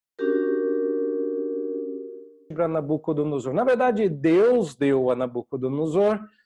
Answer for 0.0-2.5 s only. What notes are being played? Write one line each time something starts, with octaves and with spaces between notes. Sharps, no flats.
C#4 D4 F#4 G4 A#4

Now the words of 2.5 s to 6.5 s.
para Nabucodonosor. Na verdade, Deus deu a Nabucodonosor,